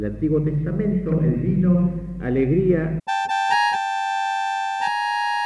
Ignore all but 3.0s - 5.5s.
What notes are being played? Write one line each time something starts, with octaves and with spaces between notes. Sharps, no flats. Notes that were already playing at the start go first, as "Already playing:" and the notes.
G5 A5
G5 A5
G#5 A#5
G5 A5
G#5 A#5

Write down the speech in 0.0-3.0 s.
Antiguo Testamento, el vino, alegría